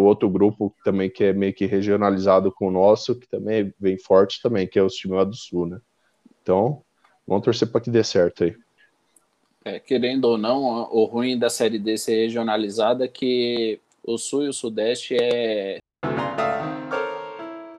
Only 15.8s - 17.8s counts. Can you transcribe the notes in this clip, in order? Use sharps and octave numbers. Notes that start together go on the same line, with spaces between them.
D2 C3 E3 F#3 A3 A4
B1 C#3 D5 G#5 A#5 C6
C#2 A3 D5 E5 F5 D#6
D#3 C4
A4 A#4 C5 C#5 D6 F6
E4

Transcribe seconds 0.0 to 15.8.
outro grupo também que é meio que regionalizado com o nosso, que também vem forte também, que é os times lá do Sul, né? Então, vamos torcer para que dê certo aí. É, querendo ou não, o ruim da Série D ser regionalizada é que o Sul e o Sudeste é,